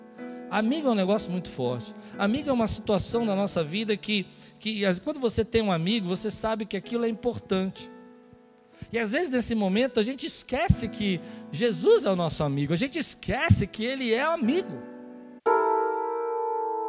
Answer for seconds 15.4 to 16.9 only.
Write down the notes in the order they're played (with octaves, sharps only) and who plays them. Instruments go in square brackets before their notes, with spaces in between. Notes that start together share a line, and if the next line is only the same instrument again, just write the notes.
[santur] E4 G4 A4 A#4